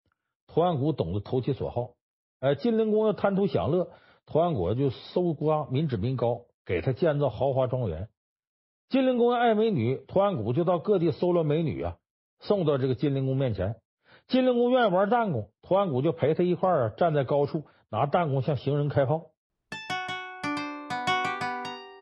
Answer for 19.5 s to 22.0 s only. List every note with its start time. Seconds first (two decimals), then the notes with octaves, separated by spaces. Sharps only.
19.72 A5
19.90 F#4
20.08 F#4
20.44 D4
20.57 C5
20.90 B3
21.07 F#4
21.25 G4
21.41 B3
21.65 A#5